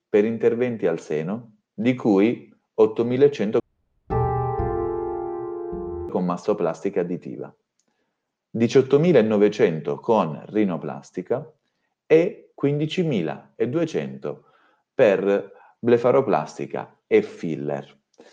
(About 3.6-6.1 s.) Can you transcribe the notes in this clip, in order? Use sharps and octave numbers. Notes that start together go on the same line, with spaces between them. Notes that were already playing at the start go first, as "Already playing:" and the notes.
D#2 B2 G#3 G4 A4
C3 F4
E2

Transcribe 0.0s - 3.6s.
per interventi al seno, di cui 8.100